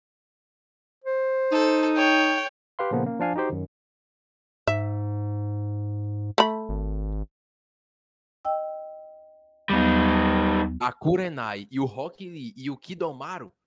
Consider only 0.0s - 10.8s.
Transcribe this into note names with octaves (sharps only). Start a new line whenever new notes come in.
C5
D#4 A4
C#5 G5
G4 B4 F5 C6
A#2 C#3 F3 A#3 B3
A#3 C#4
F3 D4 F5 G#5
D#4 F#4 G4 C5
F#2 D#3
G#2 E5
A3 B5
G#1
D#5 G5 E6
D#2 F#3 G3 B3 D#4